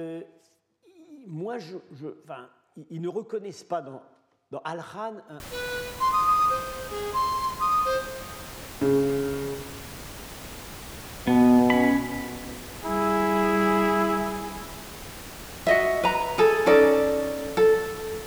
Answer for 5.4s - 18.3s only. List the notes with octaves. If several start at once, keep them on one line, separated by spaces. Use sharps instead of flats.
B4
C6
D#6
D#6
C5
G#4
C6
D#6
C5
C#3
B2 B3
C#4 B5
G3 E4 G#4
F#4 D#5 E5
B4 A#5
G#4 A4
C#4 D#4 A4 D5
A4